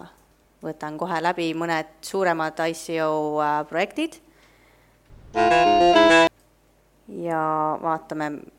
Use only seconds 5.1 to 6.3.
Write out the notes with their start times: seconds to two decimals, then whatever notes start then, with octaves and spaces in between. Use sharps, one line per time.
5.35 A2 F4
5.49 E3
5.63 G#2
5.78 F3
5.92 G#2 E4
6.07 E3